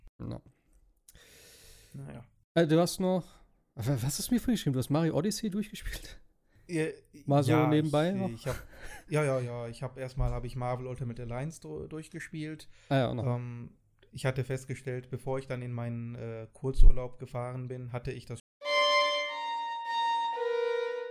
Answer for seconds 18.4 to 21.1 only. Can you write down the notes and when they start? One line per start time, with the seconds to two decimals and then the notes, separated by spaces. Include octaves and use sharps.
18.63 D5 C6
19.29 A#5
19.86 A#5
20.35 A#4 B4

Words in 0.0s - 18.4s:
No. Naja. Also, du hast noch. Was hast du mir vorgeschrieben? Du hast Mario Odyssey durchgespielt? Ja, Mal so ja, nebenbei ich, noch? Ich hab, ja, ja, ja. Ich habe erstmal habe ich Marvel Ultimate Alliance durchgespielt. Ah, ja, noch. Ähm, ich hatte festgestellt, bevor ich dann in meinen äh, Kurzurlaub gefahren bin, hatte ich das